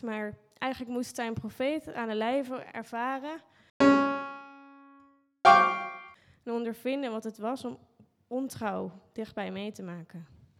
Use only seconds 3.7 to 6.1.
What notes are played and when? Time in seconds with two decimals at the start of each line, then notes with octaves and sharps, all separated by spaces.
3.80 C#4
5.45 F5 G5 C#6 D6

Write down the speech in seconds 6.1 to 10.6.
en ondervinden wat het was om ontrouw dichtbij mee te maken.